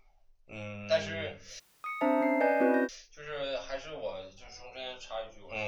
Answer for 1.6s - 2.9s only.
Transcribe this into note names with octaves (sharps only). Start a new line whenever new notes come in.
D#6 C#7
C4 D4 C5 E5 A5 A#5
C#4 C7
B4 D5 D#5 G#5 G6
C4 C#4 E4 F#4 B4
G6 A#6